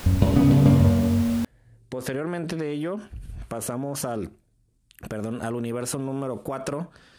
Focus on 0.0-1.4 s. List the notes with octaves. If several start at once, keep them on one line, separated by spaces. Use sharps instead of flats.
F#2
F#2
C#3 B3
F#2
F#2 A#3
F#2